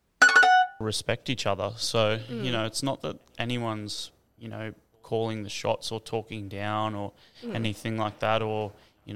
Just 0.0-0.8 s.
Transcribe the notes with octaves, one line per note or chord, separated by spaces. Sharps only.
F#6
C#6
F#6
F#5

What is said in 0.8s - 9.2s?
respect each other. So you know, it's not that anyone's you know calling the shots or talking down or Mm. anything like that, or you